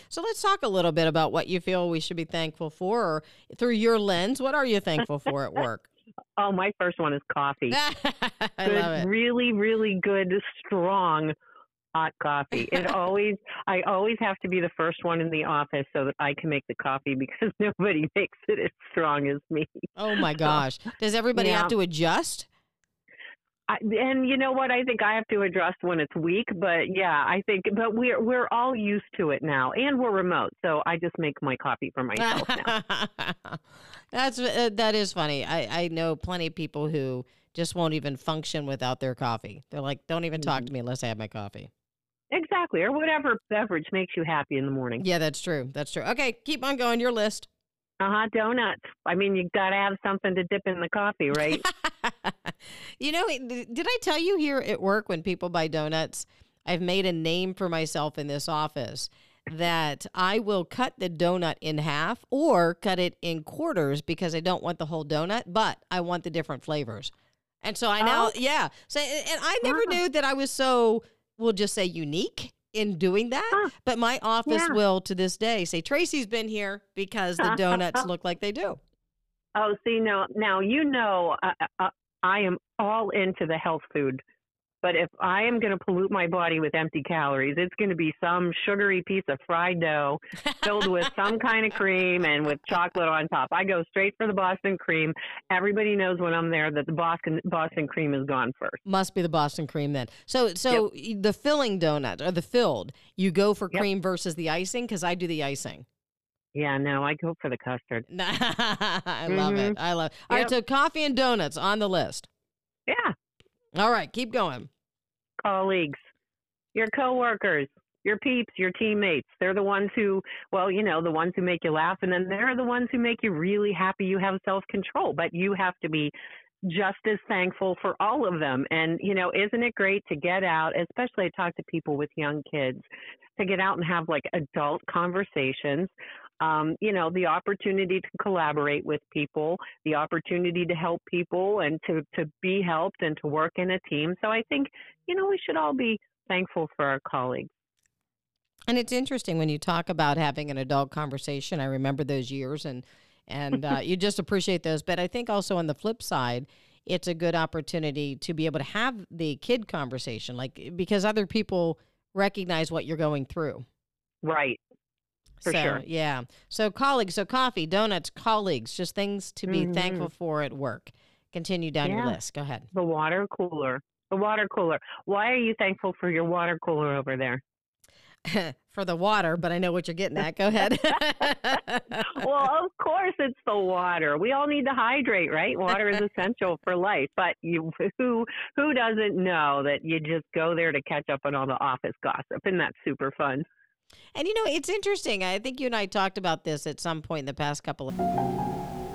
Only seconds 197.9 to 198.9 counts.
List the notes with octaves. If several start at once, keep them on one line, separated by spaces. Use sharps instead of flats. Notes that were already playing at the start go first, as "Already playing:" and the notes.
Already playing: F#3
D2 F5
C3 G5
D2
G#5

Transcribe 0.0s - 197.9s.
So let's talk a little bit about what you feel we should be thankful for or through your lens. What are you thankful for at work? oh, my first one is coffee. I good, love it. Really, really good, strong hot coffee. It always, I always have to be the first one in the office so that I can make the coffee because nobody makes it as strong as me. Oh my gosh! Does everybody yeah. have to adjust? I, and you know what? I think I have to adjust when it's weak, but yeah, I think, but we're we're all used to it now, and we're remote, so I just make my coffee for myself now. That's uh, that is funny. I I know plenty of people who just won't even function without their coffee. They're like, don't even talk mm-hmm. to me unless I have my coffee. Exactly, or whatever beverage makes you happy in the morning. Yeah, that's true. That's true. Okay, keep on going. Your list. Uh huh. Donuts. I mean, you got to have something to dip in the coffee, right? you know, did I tell you here at work when people buy donuts, I've made a name for myself in this office that I will cut the donut in half or cut it in quarters because I don't want the whole donut, but I want the different flavors. And so I now, oh. yeah. So, and I never knew that I was so we'll just say unique in doing that. Huh. But my office yeah. will to this day say Tracy's been here because the donuts look like they do. Oh, see, now, now you know, uh, uh, I am all into the health food but if I am going to pollute my body with empty calories, it's going to be some sugary piece of fried dough filled with some kind of cream and with chocolate on top. I go straight for the Boston cream. Everybody knows when I'm there that the Boston Boston cream is gone first. Must be the Boston cream then. So so yep. the filling donut or the filled, you go for yep. cream versus the icing because I do the icing. Yeah, no, I go for the custard. I love mm-hmm. it. I love. It. All yep. right, so coffee and donuts on the list. Yeah. All right, keep going colleagues, your coworkers, your peeps, your teammates. They're the ones who, well, you know, the ones who make you laugh, and then they're the ones who make you really happy you have self control. But you have to be just as thankful for all of them. And, you know, isn't it great to get out, especially I talk to people with young kids, to get out and have like adult conversations. Um, you know, the opportunity to collaborate with people, the opportunity to help people and to, to be helped and to work in a team. So I think, you know, we should all be thankful for our colleagues. And it's interesting when you talk about having an adult conversation. I remember those years and and uh, you just appreciate those. But I think also on the flip side, it's a good opportunity to be able to have the kid conversation, like because other people recognize what you're going through. Right. For so, sure. Yeah. So colleagues, so coffee, donuts, colleagues, just things to be mm-hmm. thankful for at work. Continue down yeah. your list. Go ahead. The water cooler. The water cooler. Why are you thankful for your water cooler over there? for the water, but I know what you're getting at. Go ahead. well, of course it's the water. We all need to hydrate, right? Water is essential for life. But you who who doesn't know that you just go there to catch up on all the office gossip and that's super fun. And you know, it's interesting. I think you and I talked about this at some point in the past couple